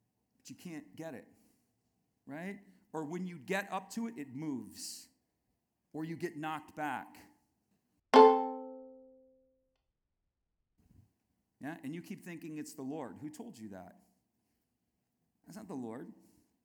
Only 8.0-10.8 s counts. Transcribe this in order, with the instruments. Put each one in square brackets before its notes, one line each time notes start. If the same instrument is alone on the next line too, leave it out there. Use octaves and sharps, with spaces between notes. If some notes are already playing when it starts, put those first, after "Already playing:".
[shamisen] C4 A4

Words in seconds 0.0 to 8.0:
but you can't get it. Right? Or when you get up to it, it moves. Or you get knocked back.